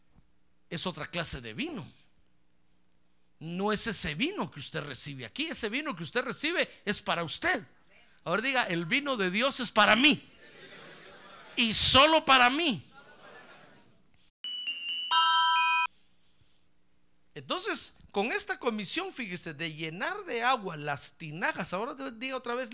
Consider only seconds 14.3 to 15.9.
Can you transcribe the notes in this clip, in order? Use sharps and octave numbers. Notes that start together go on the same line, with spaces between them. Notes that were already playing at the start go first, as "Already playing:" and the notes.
F#7
F7
F#7
B5 E6 G6 G7
G7
D#7